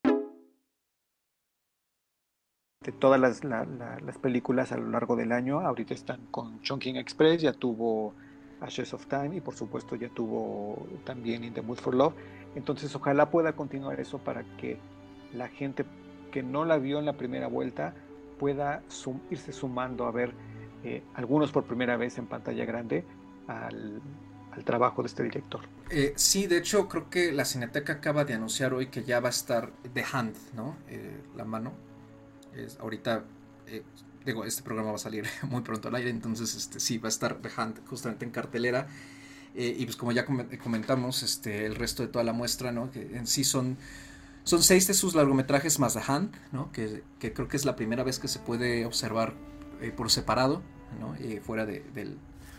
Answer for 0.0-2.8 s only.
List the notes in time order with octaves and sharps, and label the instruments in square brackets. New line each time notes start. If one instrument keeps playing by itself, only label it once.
[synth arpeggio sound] C4 D4 E4 G#4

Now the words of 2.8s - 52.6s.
todas las, las, películas a lo largo del año. Ahorita están con Chongqing Express, ya tuvo Ashes of Time y por supuesto ya tuvo también In the Mood for Love. Entonces ojalá pueda continuar eso para que la gente que no la vio en la primera vuelta pueda irse sumando a ver eh, algunos por primera vez en pantalla grande al, trabajo de este director. Eh, sí, de hecho creo que la Cineteca acaba de anunciar hoy que ya va a estar The Hand, ¿no? Eh, la mano. Es, ahorita, digo, este programa va a salir muy pronto al aire, entonces este, sí, va a estar The Hand justamente en cartelera. y pues como ya comentamos, este, el resto de toda la muestra, ¿no? Que en sí son son seis de sus largometrajes más The Hand, ¿no? que, creo que es la primera vez que se puede observar eh, por separado, ¿no? Eh, fuera de,